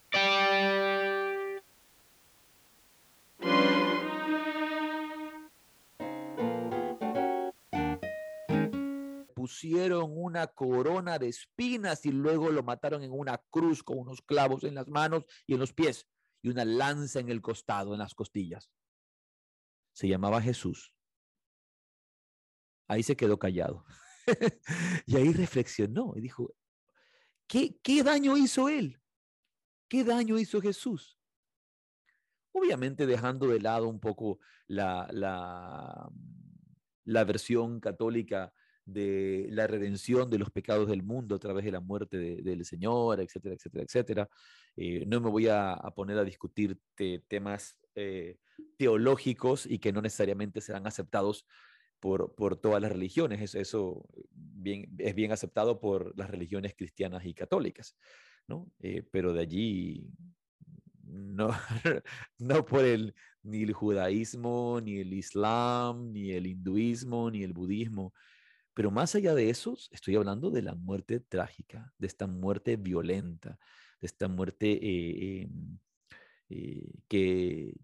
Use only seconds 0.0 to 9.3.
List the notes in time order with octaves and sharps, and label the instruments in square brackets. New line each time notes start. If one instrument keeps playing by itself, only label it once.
[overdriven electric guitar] G4 D5
[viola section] F3 G3 C#4 D4 B4 C6
D#4
[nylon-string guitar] C#3 C4 D#4
A#2 F3 A#3 F4 A4 B4
D#2 B3 F4 G4 G#4
G3 A3 C4 D4 F#4
C#4 F#4 G4 A#4
D#2 D4 F#5
D#5
D#3 G3 G#3 C4 C#4 D#4
C#4